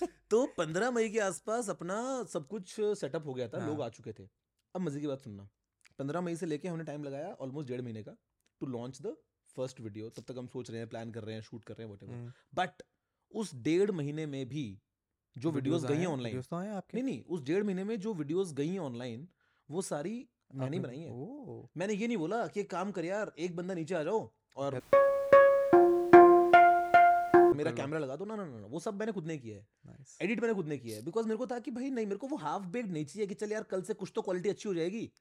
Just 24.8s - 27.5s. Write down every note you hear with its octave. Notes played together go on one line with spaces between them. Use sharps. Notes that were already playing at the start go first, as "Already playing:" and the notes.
C#5
C#5
F4
F4
F5
F5
F4